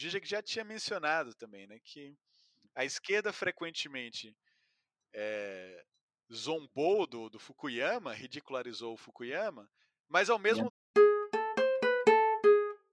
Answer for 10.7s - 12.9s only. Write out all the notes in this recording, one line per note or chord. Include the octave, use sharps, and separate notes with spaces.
G#4
A4
C5
B4
A4
G#4